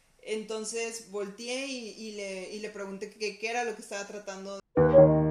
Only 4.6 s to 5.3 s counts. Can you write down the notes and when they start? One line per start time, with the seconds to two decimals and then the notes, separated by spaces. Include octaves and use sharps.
4.76 D#2 B4
4.92 C#5
4.98 D#3
5.08 D#5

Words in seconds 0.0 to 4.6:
Entonces volteé y, y, le, y le, pregunté qué, qué, era lo que estaba tratando